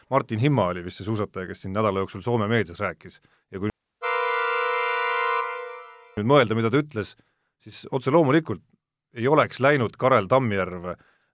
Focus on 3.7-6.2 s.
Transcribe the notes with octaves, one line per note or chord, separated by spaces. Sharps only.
A#4 B4 F5 C6 D6 E6